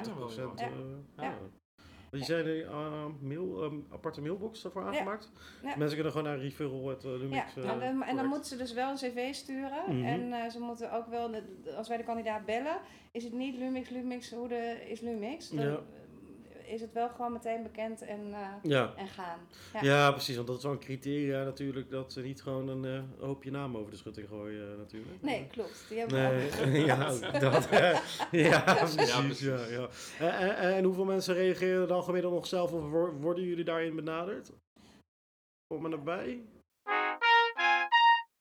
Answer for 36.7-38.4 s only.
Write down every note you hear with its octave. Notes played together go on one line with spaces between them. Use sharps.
C4 D#4 F#4 G#4
A#4
C4 F4 G#5
A#5